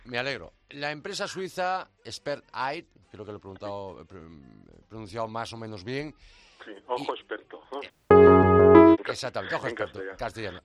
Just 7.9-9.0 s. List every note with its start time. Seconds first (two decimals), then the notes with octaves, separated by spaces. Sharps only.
8.10 F#2 G#4
8.27 F#2
8.43 F#2
8.59 F#2
8.75 E4